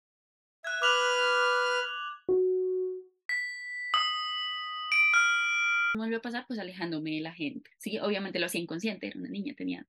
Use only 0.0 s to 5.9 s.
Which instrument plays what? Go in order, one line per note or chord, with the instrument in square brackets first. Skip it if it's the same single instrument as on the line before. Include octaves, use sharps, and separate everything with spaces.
[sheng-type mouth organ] E5 [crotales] F#6 G#6
[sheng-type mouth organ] B4 F6 [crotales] D6 F7 F#7
[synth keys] F#4
[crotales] B6
D#6
D7
F6